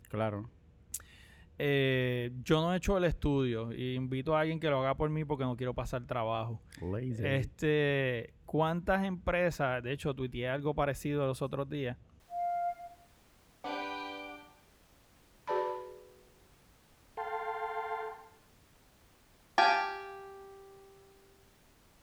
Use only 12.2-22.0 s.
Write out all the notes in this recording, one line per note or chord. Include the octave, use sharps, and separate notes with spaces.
F5
D4 G4 B4 F#5 G5
F#4 G#4 B4 D5 A5 B5
A4 F5 G5 A5 C6
G4 F5 G#5 A5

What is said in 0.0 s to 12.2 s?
Claro. Eh, yo no he hecho el estudio y invito a alguien que lo haga por mí porque no quiero pasar trabajo. Lazy. Este, ¿cuántas empresas, de hecho tuiteé algo parecido los otros días,